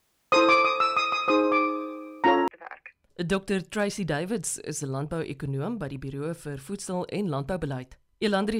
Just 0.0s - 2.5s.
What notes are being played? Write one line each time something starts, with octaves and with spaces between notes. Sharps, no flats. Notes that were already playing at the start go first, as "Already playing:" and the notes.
E4 A4 C5 D#6
D6
D#6
E6
D#6
D#6
D#4 G#4 C5 D#6
D6
C#4 F4 A4 C#5 A#5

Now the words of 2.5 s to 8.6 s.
te werk. Dr Tracy Davids is 'n landbou-ekonoom by die Buro vir Voedsel en Landboubeleid. Elandri